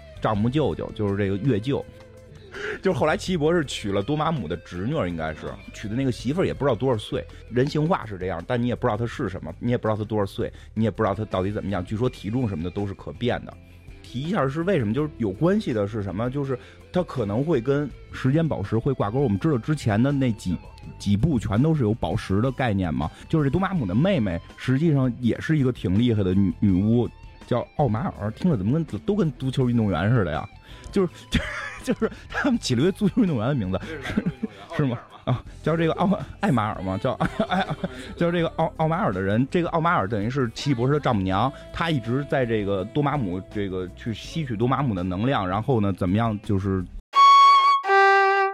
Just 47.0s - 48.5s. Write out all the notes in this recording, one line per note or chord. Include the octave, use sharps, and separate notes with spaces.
C#6
G4